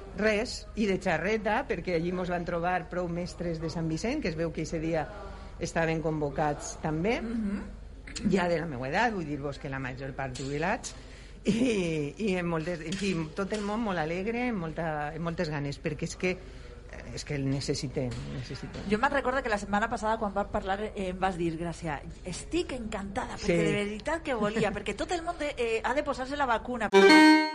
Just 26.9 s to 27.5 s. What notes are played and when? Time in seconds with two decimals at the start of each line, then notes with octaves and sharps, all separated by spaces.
26.94 G3
27.01 G4
27.09 D#4